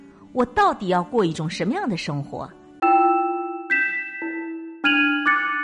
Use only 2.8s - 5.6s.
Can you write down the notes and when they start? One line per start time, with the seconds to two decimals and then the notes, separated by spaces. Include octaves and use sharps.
2.82 E4 F4 G5 E6 E7
3.70 G6 B6 E7
4.22 E4
4.84 D4 F6 G#6 D#7 F7 F#7
5.26 D6 F#6 A6 C#7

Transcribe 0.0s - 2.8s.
我到底要过一种什么样的生活？